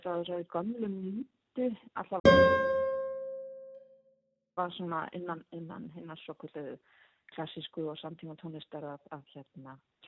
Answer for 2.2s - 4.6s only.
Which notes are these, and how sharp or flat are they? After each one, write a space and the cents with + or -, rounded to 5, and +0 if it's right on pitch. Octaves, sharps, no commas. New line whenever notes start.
C5 +30